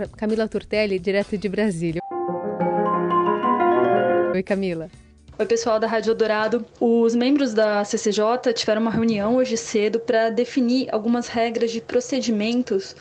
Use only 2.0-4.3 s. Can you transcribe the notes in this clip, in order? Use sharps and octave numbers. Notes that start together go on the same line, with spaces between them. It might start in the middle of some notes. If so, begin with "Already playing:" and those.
Already playing: G5
F4
F3
G#3
F3 G#5
G#3
C6
F4
F4 C6
G#3 B5
B3 C6
F4 F5
B2 D#5
D5
G#3 C5
F4